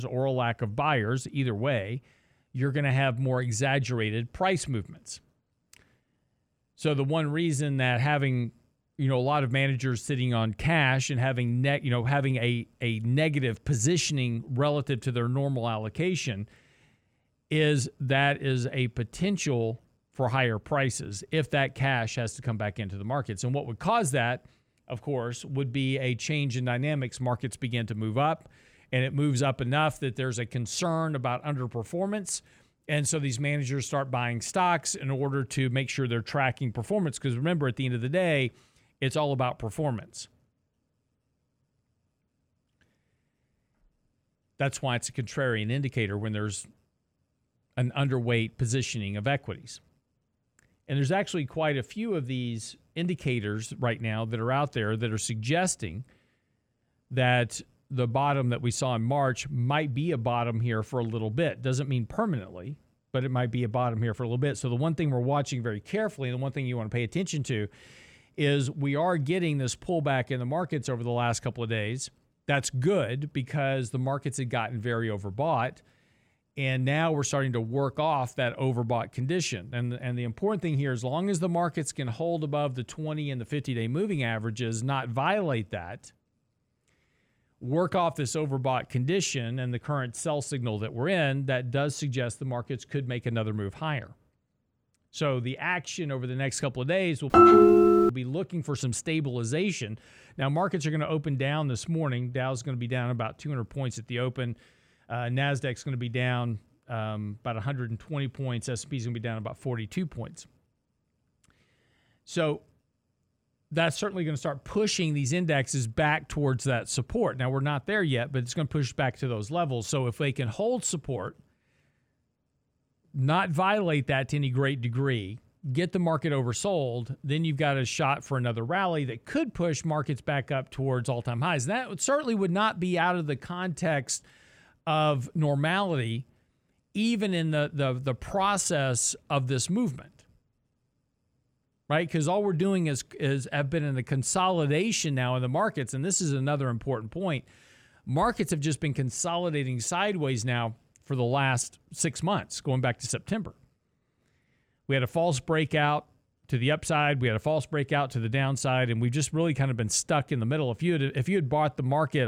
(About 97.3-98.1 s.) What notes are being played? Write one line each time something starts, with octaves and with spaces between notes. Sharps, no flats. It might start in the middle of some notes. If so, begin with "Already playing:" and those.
F4 E6
G#3